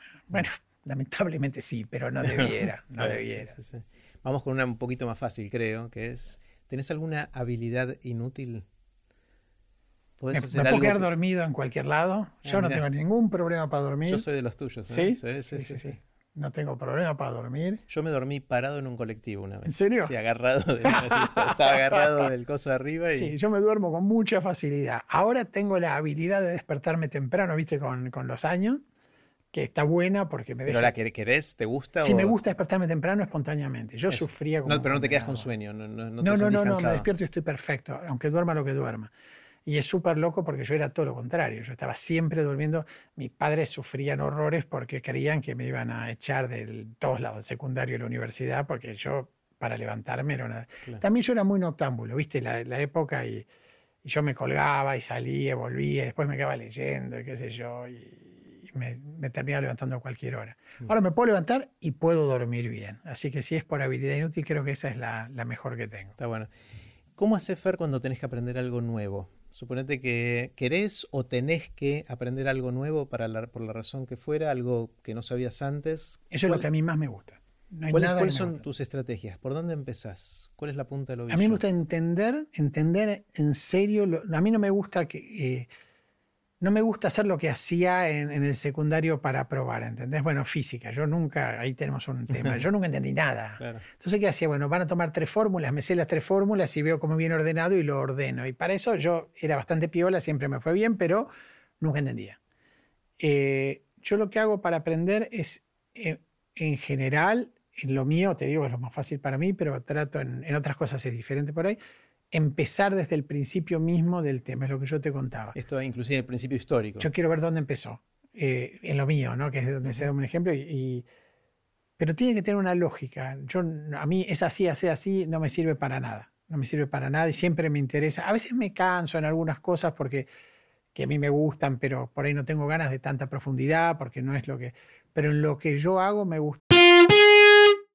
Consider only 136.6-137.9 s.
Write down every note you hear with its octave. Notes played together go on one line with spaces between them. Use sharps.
F4
G#4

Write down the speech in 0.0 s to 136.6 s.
bueno, Lamentablemente sí, pero no debiera. No debiera. Vamos con una un poquito más fácil, creo, que es, ¿tenés alguna habilidad inútil? ¿Puedes hacer me puedo quedar dormido en cualquier lado. Ah, Yo no tengo ningún problema para dormir. Yo soy de los tuyos. ¿Sí? Sí, sí, sí, No tengo problema para dormir. Yo me dormí parado en un colectivo una vez. ¿En serio? Sí, agarrado, estaba agarrado del coso de arriba. Y... Sí, yo me duermo con mucha facilidad. Ahora tengo la habilidad de despertarme temprano, viste, con, con los años que está buena porque me deja... ¿Pero la que querés? ¿Te gusta? Sí, me gusta despertarme temprano espontáneamente. Yo sufría como... No, pero no te quedas con sueño. No, no, no, no, no, no, me despierto y estoy perfecto, aunque duerma lo que duerma. Y es súper loco porque yo era todo lo contrario. Yo estaba siempre durmiendo. Mis padres sufrían horrores porque creían que me iban a echar de todos lados, el secundario y la universidad, porque yo, para levantarme, era una... También yo era muy noctámbulo, ¿viste? La, la época y, y, yo me colgaba y salía, volvía, después me quedaba leyendo y qué sé yo. Y, me, termina levantando a cualquier hora. Mm. Ahora me puedo levantar y puedo dormir bien. Así que si es por habilidad inútil, creo que esa es la, mejor que tengo. Está bueno. ¿Cómo hace Fer cuando tenés que aprender algo nuevo? Suponete que querés o tenés que aprender algo nuevo para por la razón que fuera, algo que no sabías antes. Eso es lo que a mí más me gusta. ¿Cuáles, son tus estrategias? ¿Por dónde empezás? ¿Cuál es la punta del ovillo? A mí me gusta entender, entender en serio. a mí no me gusta que eh, no me gusta hacer lo que hacía en, el secundario para probar, ¿entendés? Bueno, física, yo nunca, ahí tenemos un tema, yo nunca entendí nada. Entonces, ¿qué hacía? Bueno, van a tomar tres fórmulas, me sé las tres fórmulas y veo cómo viene ordenado y lo ordeno. Y para eso yo era bastante piola, siempre me fue bien, pero nunca entendía. Eh, yo lo que hago para aprender es, eh, en general, en lo mío, te digo, es lo más fácil para mí, pero trato en, en otras cosas es diferente por ahí empezar desde el principio mismo del tema, es lo que yo te contaba. Esto inclusive el principio histórico. Yo quiero ver dónde empezó, eh, en lo mío, ¿no? que es donde se da un ejemplo, y, pero tiene que tener una lógica. Yo, a mí es así, así, así, no me sirve para nada. No me sirve para nada y siempre me interesa. A veces me canso en algunas cosas porque que a mí me gustan, pero por ahí no tengo ganas de tanta profundidad porque no es lo que... Pero en lo que yo hago me